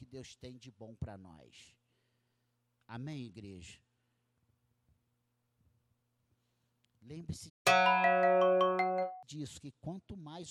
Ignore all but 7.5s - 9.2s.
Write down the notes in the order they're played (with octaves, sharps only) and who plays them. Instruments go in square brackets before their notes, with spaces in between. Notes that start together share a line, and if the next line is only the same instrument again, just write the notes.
[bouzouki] F#3 [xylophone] F5
[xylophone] B5
F5
F5
C#6
C#6
F#5
F#5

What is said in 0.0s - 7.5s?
Deus tem de bom para nós. Amém, igreja? Lembre-se